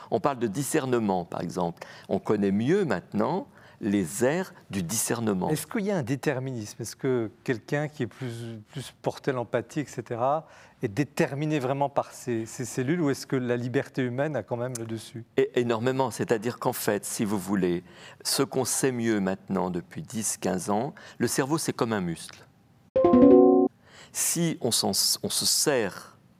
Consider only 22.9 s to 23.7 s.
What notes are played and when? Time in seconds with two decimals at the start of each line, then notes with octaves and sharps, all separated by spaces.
22.96 C5
23.04 F4
23.13 B3
23.22 C#4
23.30 F#4